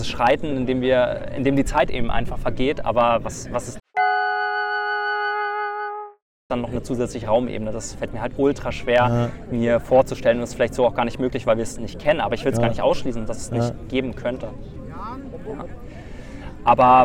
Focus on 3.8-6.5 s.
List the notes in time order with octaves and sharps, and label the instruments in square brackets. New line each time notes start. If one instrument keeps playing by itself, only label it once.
[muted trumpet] G#4 [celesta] F#5 [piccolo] F#6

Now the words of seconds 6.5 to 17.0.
dann noch eine zusätzliche Raumebene? Das fällt mir halt ultra schwer, mir vorzustellen. Und das ist vielleicht so auch gar nicht möglich, weil wir es nicht kennen. Aber ich will es gar nicht ausschließen, dass es nicht geben könnte. Aber